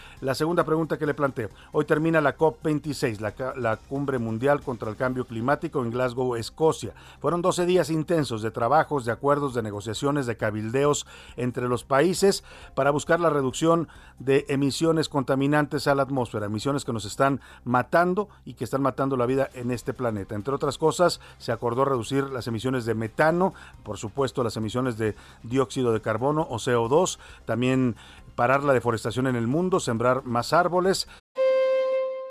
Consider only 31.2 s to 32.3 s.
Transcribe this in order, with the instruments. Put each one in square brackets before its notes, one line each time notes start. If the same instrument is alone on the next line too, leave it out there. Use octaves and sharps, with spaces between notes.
[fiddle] C5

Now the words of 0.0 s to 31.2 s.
La segunda pregunta que le planteo. Hoy termina la COP26, la, la cumbre mundial contra el cambio climático en Glasgow, Escocia. Fueron 12 días intensos de trabajos, de acuerdos, de negociaciones, de cabildeos entre los países para buscar la reducción de emisiones contaminantes a la atmósfera, emisiones que nos están matando y que están matando la vida en este planeta. Entre otras cosas, se acordó reducir las emisiones de metano, por supuesto las emisiones de dióxido de carbono o CO2, también parar la deforestación en el mundo, sembrar más árboles.